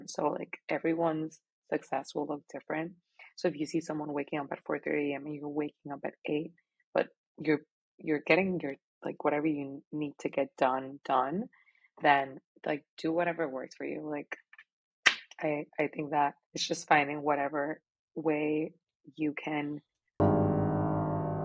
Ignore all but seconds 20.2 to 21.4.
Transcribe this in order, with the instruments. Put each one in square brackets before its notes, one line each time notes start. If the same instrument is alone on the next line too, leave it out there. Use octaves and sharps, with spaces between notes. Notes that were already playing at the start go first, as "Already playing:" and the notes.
Already playing: [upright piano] G#1 G2 D#3 G#3